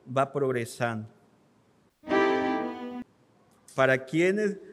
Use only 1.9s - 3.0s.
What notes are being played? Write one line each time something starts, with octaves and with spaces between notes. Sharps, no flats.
C4 D#4 E4 G4 A4
B3